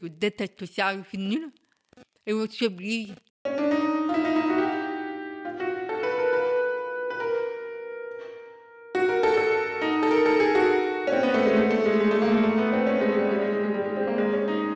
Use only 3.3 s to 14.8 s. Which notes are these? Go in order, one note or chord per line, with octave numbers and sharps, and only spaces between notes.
C#4
D4
D#4
F4
E4
D#4
E4
F#4
G4
F4
F#4
A4
B4
A#4
B4
B4
A#4
F#4
A#4
A4
A4
D#4
A4
A#4
A4
G#4
F#4
C#4
C4
B3
A3
G#3
A3
A3
G#3
G#3
A3
A#3
A3
A3
B3
C4
C#4
G#3
G3
G3
G#3
G#3
G#3
G3
G#3
C4
A#3
G#3
C#4
D#4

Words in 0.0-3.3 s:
je déteste ça, je suis nul. Et on s'oblige,